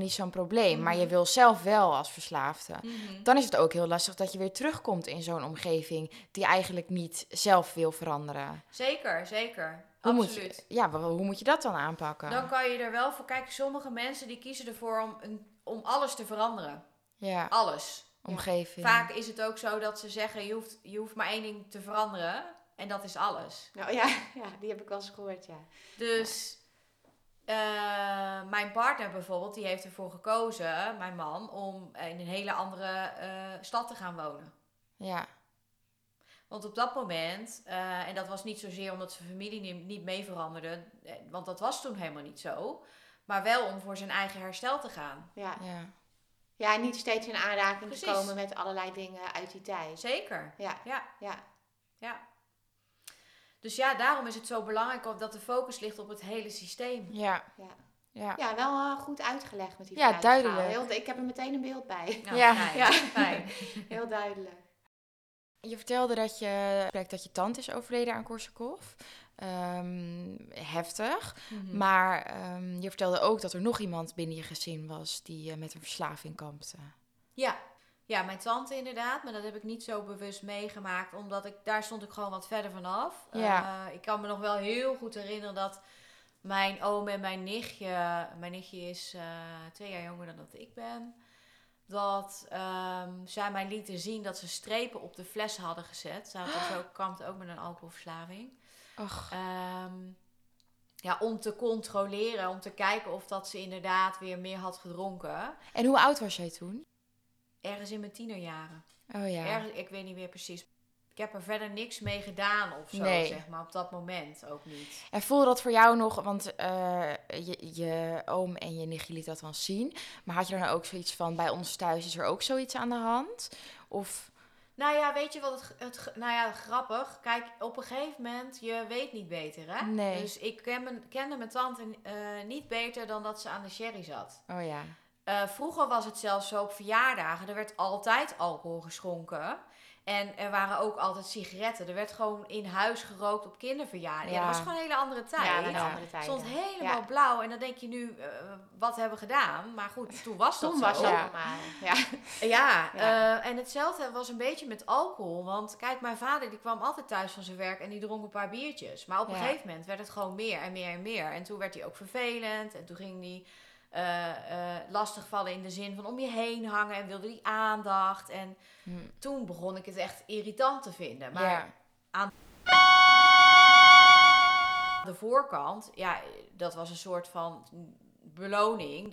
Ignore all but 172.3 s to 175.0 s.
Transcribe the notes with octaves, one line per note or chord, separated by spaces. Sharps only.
F#5 C#6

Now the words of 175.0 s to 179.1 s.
de voorkant, ja, dat was een soort van beloning